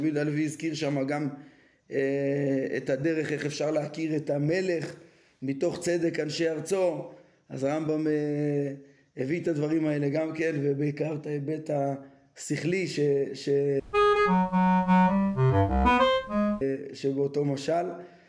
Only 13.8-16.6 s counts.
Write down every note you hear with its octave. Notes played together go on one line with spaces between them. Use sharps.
G#4
G#4
F#3
F#3
F#3
G3
C3
G2
C2
B3
C5
G#3